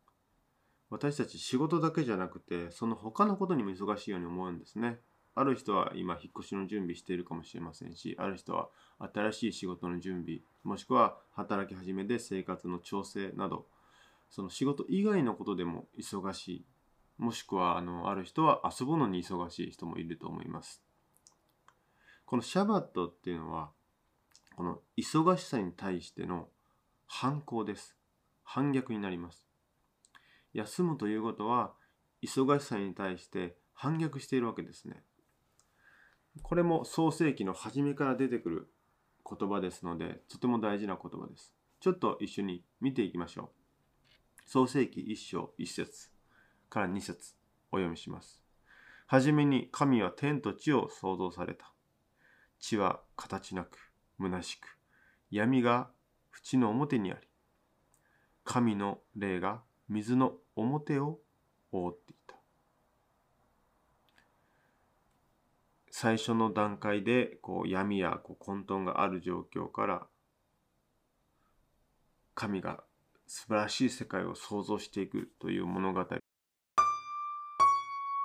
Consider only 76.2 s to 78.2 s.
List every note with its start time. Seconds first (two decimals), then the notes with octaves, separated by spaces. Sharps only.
76.78 D6
77.60 C#6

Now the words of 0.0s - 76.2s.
私たち仕事だけじゃなくてその他のことにも忙しいように思うんですね。ある人は今引っ越しの準備しているかもしれませんしある人は新しい仕事の準備もしくは働き始めで生活の調整などその仕事以外のことでも忙しい。もしくはあのある人は遊ぶのに忙しい人もいると思います。このシャバットっていうのはこの忙しさに対しての反抗です。反逆になります。休むということは忙しさに対して反逆しているわけですね。これも創世紀の初めから出てくる言葉ですので、とても大事な言葉です。ちょっと一緒に見ていきましょう。創世紀一章一節。から二節お読みします。はじめに神は天と地を創造された。地は形なく、虚しく、闇が縁の表にあり、神の霊が水の表を覆っていた。最初の段階でこう闇やこう混沌がある状況から神が素晴らしい世界を創造していくという物語